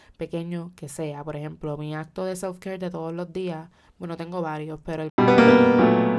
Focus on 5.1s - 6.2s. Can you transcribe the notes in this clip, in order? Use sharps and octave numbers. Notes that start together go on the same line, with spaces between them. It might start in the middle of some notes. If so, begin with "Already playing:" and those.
B2 G3
B3
A#3
B3
A#2 F#3 A3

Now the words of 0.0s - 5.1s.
pequeño que sea. Por ejemplo, mi acto de self-care de todos los días, bueno, tengo varios, pero el